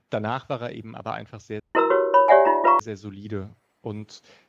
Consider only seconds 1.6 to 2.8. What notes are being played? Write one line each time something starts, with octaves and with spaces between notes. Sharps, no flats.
E4 F#4 A#4 B4 A#5 E6
F#4 G4 B4 C#5
C#5 B5
G4 C#5 D5 E5 F#5 G#5
D#4 F4 A#5
F4 B4 F5 A#5 C#6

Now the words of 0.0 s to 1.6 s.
danach war er eben aber einfach sehr,